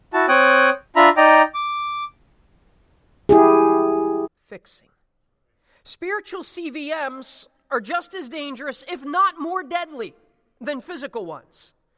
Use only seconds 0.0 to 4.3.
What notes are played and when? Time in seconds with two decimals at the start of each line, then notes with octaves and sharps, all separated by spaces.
0.13 E4 F#4 A5
0.29 C4 C#5 G5 D#6 F#6
0.96 D4 F4 E5 A#5 B5
1.17 D#4 D5 D#5 G5 A#5
1.54 D6
3.29 E4 G4 G#4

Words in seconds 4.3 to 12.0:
fixing. Spiritual CVMs are just as dangerous, if not more deadly, than physical ones